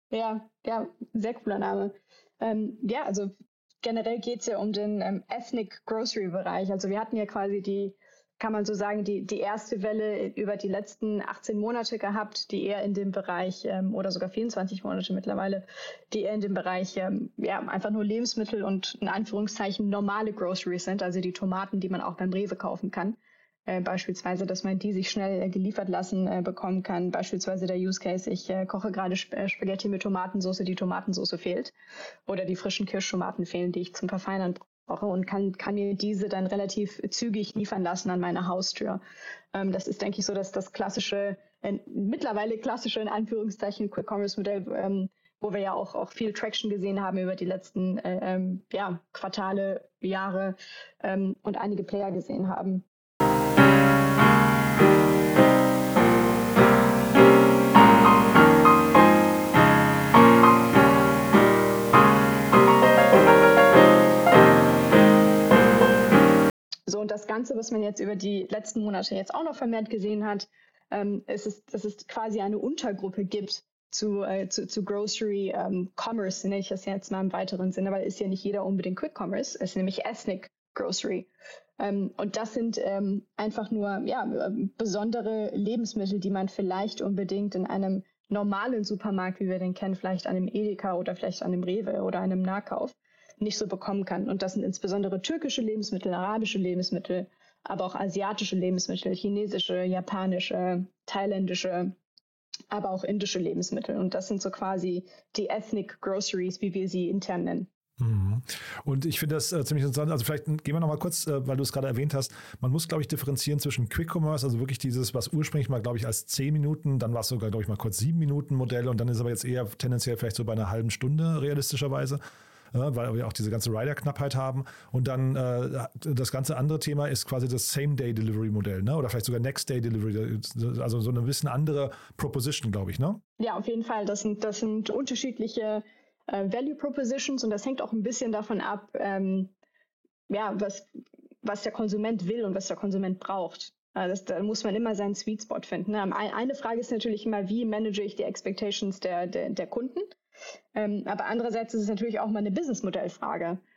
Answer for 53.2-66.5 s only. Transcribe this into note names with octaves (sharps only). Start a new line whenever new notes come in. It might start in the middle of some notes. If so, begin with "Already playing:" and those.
Already playing: C#2 C3 D#3 A#5
C#2 C#3 G3 C#4
D#2 C#3 G#3
D#2 D#3 G3
C3 G3 C4 D#4
C2 A#2 F3 C4
C#2 C3 G3 A#3
C3 G3 A#3 C#4
C2 A#2 G#3 C#4 A#5 C#6
C6 D#6
F2 D#3 A#3 C#4 C#6 F6
C6 D#6
G#2 F3 C4 D#4 G#5 C6
F2 C#3 G#3 D#4
A#2 F3 A#3 C#4 A#5 C#6
C6 D#6
D#2 C#3 G3 C#4
A#2 G3 A#3 D#4
D#2 C#3 G#3 C#4 C6 D#6
C3 G3 A#3 C6 D#6
A#5 C#6
C5 D#5
C#5 F5
D#2 D#3 G3 C4 C5
A#4 C#5
A#4 C#5
C#5 F5
C3 F3 G#3 C4 D#4
F5
F2 C3 D#3 A#3 C#4 C5 D#5
G#2 D#3 G#3 C4 D#4
C2 A#2 G#3 C5
C5
G2 D#3 A#3 C#4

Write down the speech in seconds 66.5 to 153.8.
So, und das Ganze, was man jetzt über die letzten Monate jetzt auch noch vermehrt gesehen hat, ähm, ist, es, dass es quasi eine Untergruppe gibt zu, äh, zu, zu Grocery ähm, Commerce, nenne ich das jetzt mal im weiteren Sinne, weil ist ja nicht jeder unbedingt Quick Commerce, es ist nämlich Ethnic Grocery. Ähm, und das sind ähm, einfach nur ja, besondere Lebensmittel, die man vielleicht unbedingt in einem normalen Supermarkt, wie wir den kennen, vielleicht an einem Edeka oder vielleicht an einem Rewe oder einem Nahkauf, nicht so bekommen kann. Und das sind insbesondere türkische Lebensmittel, arabische Lebensmittel, aber auch asiatische Lebensmittel, chinesische, japanische, thailändische, aber auch indische Lebensmittel. Und das sind so quasi die Ethnic Groceries, wie wir sie intern nennen. Mhm. Und ich finde das äh, ziemlich interessant. Also vielleicht gehen wir noch mal kurz, äh, weil du es gerade erwähnt hast. Man muss, glaube ich, differenzieren zwischen Quick Commerce, also wirklich dieses, was ursprünglich mal, glaube ich, als 10 Minuten, dann war es sogar, glaube ich, mal kurz 7 Minuten Modell und dann ist aber jetzt eher tendenziell vielleicht so bei einer halben Stunde realistischerweise weil wir auch diese ganze Rider-Knappheit haben. Und dann äh, das ganze andere Thema ist quasi das Same-Day-Delivery-Modell, ne? oder vielleicht sogar Next-Day-Delivery, also so eine bisschen andere Proposition, glaube ich. Ne? Ja, auf jeden Fall. Das sind, das sind unterschiedliche äh, Value Propositions und das hängt auch ein bisschen davon ab, ähm, ja, was, was der Konsument will und was der Konsument braucht. Das, da muss man immer seinen Sweet Spot finden. Ne? Eine Frage ist natürlich immer, wie manage ich die Expectations der, der, der Kunden? Ähm, aber andererseits ist es natürlich auch mal eine Businessmodellfrage.